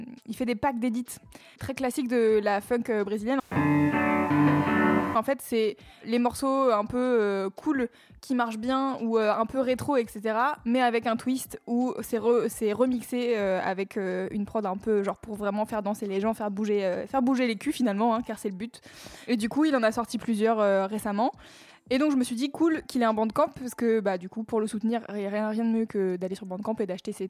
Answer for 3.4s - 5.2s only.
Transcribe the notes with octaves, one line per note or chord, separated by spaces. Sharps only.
F2
F#2 D3
F#3 A3 D4 F#4
G2 D3
F#2
G1 G2
F#3 A3 D4 F#4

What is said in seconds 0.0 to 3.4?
il fait des packs d'édits très classiques de la funk brésilienne.